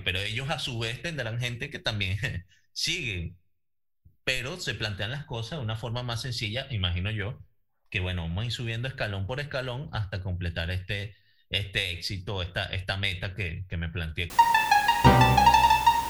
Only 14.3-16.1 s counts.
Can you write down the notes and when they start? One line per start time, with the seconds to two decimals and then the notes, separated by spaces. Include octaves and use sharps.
14.39 A#5
14.54 A5
14.71 G#5
14.88 A#5
15.04 C2 B2 G3 A#5
15.21 A5
15.37 G#5
15.46 A#5
15.54 A5
15.63 A#5
15.70 A5
15.86 A#5